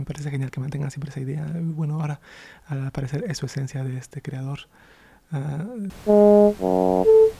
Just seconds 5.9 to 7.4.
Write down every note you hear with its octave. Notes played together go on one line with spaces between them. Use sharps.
G#3
F#2
A4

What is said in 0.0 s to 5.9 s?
me parece genial que mantengan siempre esa idea. Bueno, ahora al parecer es su esencia de este creador. Ah,